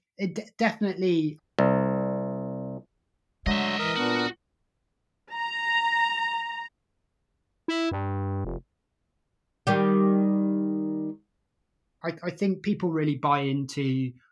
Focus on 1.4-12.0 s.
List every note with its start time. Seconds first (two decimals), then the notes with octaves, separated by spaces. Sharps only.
1.59 C2
3.46 D3 F#3 G#3 A3 D#5 E5
3.79 E3 A#4 D#6
3.96 A#2 B3 D4 F#4
5.33 A#5
7.68 E4
7.91 G2
8.45 F1
9.67 D#3 G3 G4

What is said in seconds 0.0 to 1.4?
it definitely.